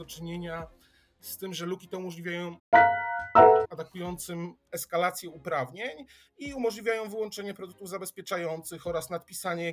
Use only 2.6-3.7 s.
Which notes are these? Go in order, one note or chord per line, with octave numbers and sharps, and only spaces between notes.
F5 A#5 F#6 B6
A4 B4 E5 F#5 A#5 E6